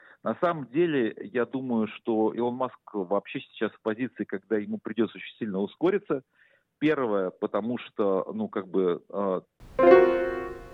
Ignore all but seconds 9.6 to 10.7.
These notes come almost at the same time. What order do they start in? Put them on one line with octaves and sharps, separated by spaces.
C4 F4 C5 F#4 A#4